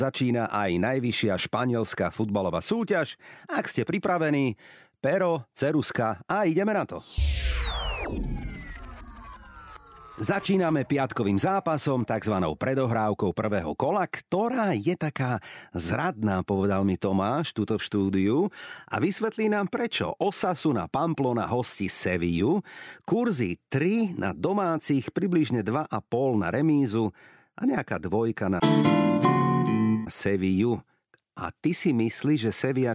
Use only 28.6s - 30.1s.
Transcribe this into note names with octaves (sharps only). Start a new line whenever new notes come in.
D3 E3 A3 E4 A4
G#2 B2 E3 D4 F4
D#2 C#3 F3 F#4 C6
A2